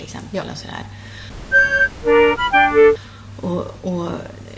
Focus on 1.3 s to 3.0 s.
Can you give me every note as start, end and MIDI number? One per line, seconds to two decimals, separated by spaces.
1.52 1.84 73
1.52 1.84 91
2.03 2.35 62
2.03 2.35 70
2.36 2.47 83
2.36 2.47 89
2.53 2.88 62
2.53 2.66 79
2.73 2.90 69